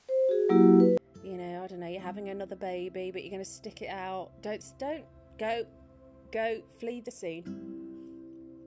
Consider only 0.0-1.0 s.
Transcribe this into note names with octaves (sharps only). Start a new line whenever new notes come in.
C5
F#4 G#4
F#3 A#3 E4 F#4 G4
B4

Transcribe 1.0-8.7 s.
you know I don't know you're having another baby, but you're going to stick it out. Don't don't go go flee the scene